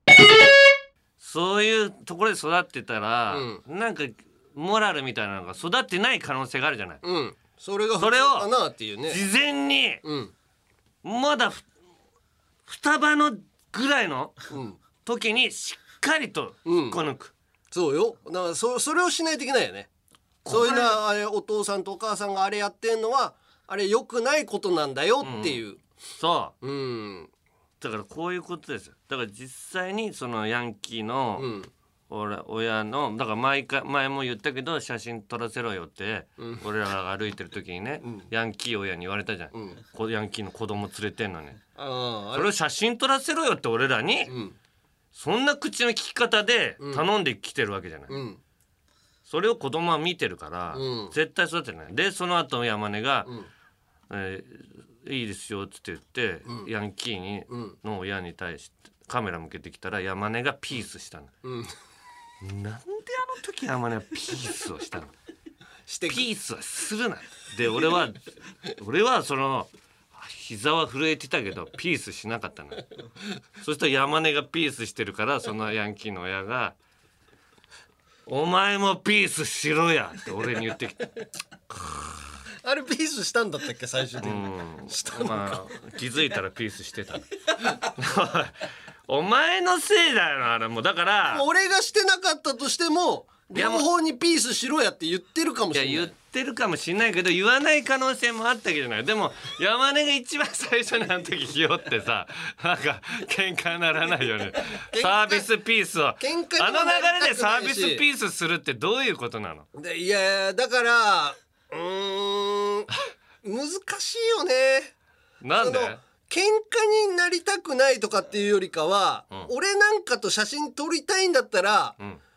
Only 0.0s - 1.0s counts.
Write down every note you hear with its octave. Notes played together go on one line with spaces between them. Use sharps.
F#5
G#4
A4
C#5